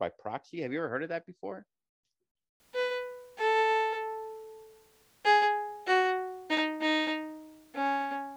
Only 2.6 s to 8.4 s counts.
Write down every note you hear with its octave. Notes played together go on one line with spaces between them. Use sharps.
B4
A4
G#4
F#4
D#4
D#4
C#4